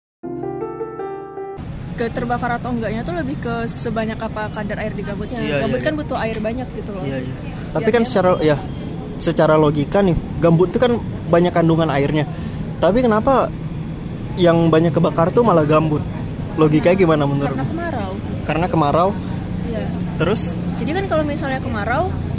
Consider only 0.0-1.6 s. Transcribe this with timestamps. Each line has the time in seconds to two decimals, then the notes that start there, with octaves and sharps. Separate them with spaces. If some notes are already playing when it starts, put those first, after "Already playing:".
0.23 C2 C3 D#3 F4
0.43 G4
0.61 A4
0.80 A4
0.99 G4
1.37 G4